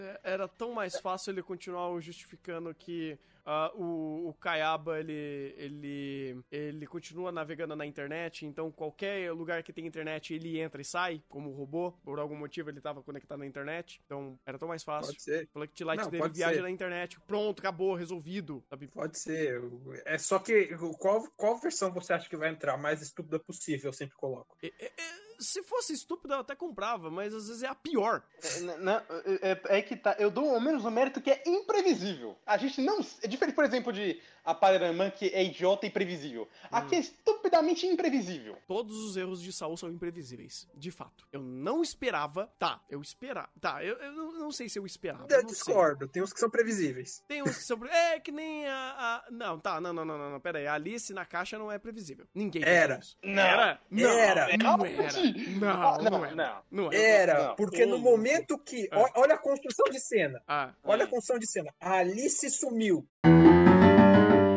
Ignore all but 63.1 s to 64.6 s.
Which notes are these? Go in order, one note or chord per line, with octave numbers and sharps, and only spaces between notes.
E2 E3
E3
F2 F3
F#2 F#3
G2 G3
G2 G3
G#2 G#3
G2 G3